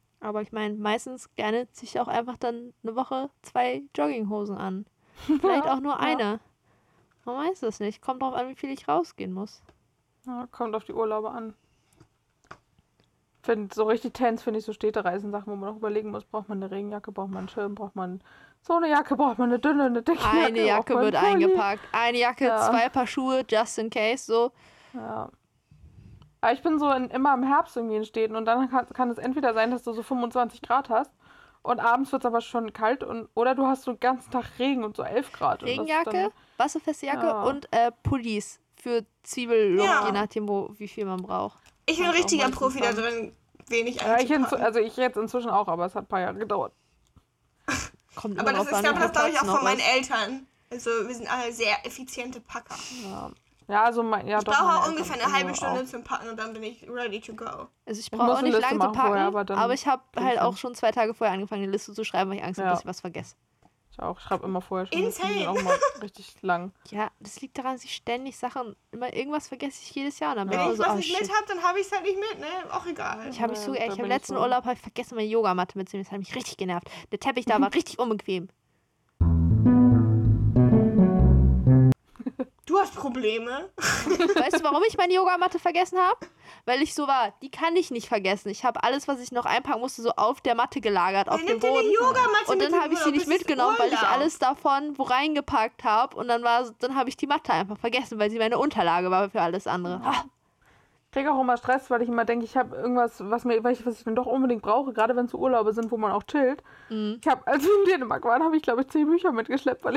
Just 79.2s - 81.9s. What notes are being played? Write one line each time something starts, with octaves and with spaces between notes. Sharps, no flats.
E2
A2
B3
A2
G#1
B2
A3
F#3
C2
C3